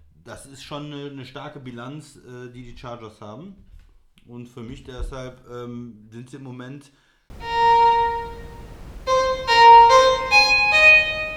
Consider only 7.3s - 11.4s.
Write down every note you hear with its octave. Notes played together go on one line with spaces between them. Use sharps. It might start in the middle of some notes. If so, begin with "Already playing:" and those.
A#4
C5
A#4
C5
G#5
D#5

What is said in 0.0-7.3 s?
das ist schon eine, eine starke Bilanz, äh, die die Chargers haben. Und für mich deshalb ähm, sind sie im Moment,